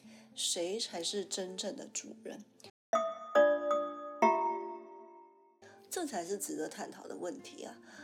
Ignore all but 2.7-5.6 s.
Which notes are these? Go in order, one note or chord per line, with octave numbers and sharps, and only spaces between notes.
E5 D#6
D4 F4 D5 D#6
D#6
F4 G4 E5 A#5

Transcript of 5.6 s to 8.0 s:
这才是值得探讨的问题啊！